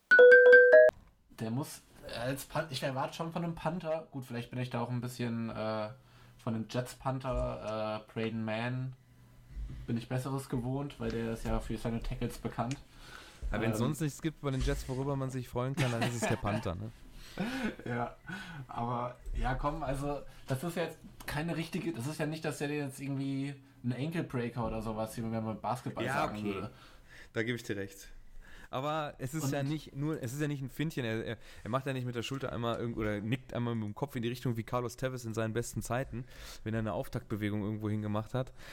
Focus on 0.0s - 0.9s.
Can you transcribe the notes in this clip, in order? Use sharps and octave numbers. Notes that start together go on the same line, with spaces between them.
F#6
B4
G6
B4
G6
D#5 G#6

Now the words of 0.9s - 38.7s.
Der muss, als Pan ich erwarte schon von einem Panther, gut, vielleicht bin ich da auch ein bisschen äh, von dem Jets Panther, äh, Braden Mann, bin ich Besseres gewohnt, weil der ist ja für seine Tackles bekannt. Ja, wenn es ähm, sonst nichts gibt bei den Jets, worüber man sich freuen kann, dann ist es der Panther, ne? ja, aber ja, komm, also das ist ja jetzt keine richtige, das ist ja nicht, dass der jetzt irgendwie ein Ankle Breaker oder sowas, wie man beim Basketball ja, sagen okay. würde. Da gebe ich dir recht. Aber es ist und ja nicht nur, es ist ja nicht ein Findchen. Er, er, macht ja nicht mit der Schulter einmal oder nickt einmal mit dem Kopf in die Richtung wie Carlos Tevez in seinen besten Zeiten, wenn er eine Auftaktbewegung irgendwo hingemacht hat.